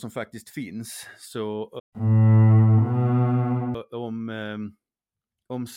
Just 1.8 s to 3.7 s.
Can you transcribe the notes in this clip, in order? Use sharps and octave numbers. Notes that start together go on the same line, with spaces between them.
A2
B2